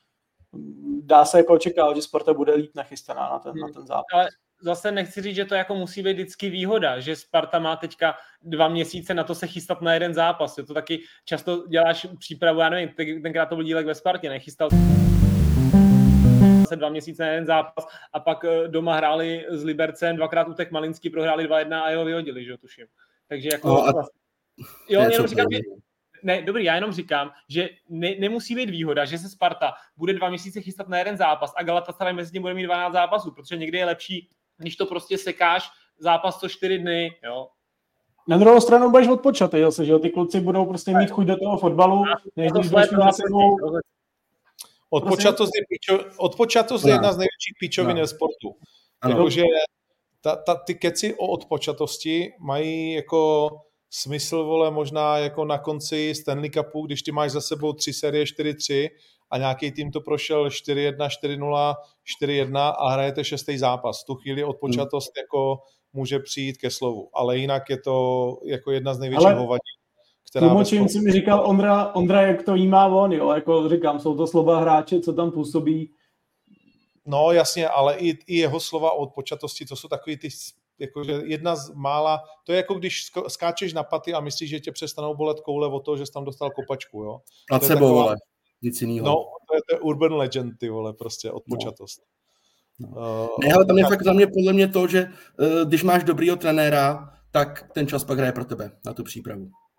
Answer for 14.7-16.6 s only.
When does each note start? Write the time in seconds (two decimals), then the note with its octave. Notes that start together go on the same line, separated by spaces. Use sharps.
14.71 G1 F3
14.89 G2 D3
15.06 G1
15.22 G2 D3
15.40 D2
15.57 C3
15.73 D2 G3
15.91 C3
16.07 C#2
16.24 B2
16.41 G3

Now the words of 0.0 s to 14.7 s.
dá se jako očekávat, že Sparta bude líp nachystaná na ten, hmm. na ten zápas. Ale zase nechci říct, že to jako musí být vždycky výhoda, že Sparta má teďka dva měsíce na to se chystat na jeden zápas. Je to taky často děláš přípravu, já nevím, tenkrát to byl dílek ve Spartě, nechystal